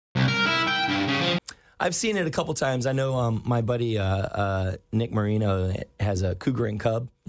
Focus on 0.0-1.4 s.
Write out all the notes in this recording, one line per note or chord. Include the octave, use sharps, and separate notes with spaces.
C2
A#4
E4
G5
G2
C#3
F3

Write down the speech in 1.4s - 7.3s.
I've seen it a couple times. I know um, my buddy uh, uh, Nick Marino has a Cougar and Cub